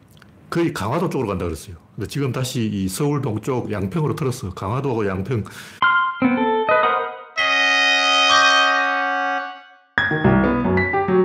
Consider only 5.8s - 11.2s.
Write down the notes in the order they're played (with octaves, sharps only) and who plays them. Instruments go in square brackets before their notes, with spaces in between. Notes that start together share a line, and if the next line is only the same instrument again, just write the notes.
[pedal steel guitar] C6 F6
B3 C4
A4
B4 D#5
A#4 C5 F#5 B5 D#6
[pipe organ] C#4 F#5 [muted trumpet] D#5 [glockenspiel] B6 C7 G7
[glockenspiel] C#6 D6 G6
[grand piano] G#6
D#3
C2
B3
F#2
B6
G4
F#3